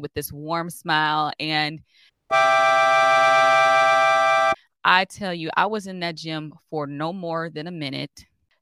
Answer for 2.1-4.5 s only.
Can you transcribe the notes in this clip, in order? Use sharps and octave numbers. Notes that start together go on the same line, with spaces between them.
E5 G5 D6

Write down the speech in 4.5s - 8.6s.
I tell you, I was in that gym for no more than a minute.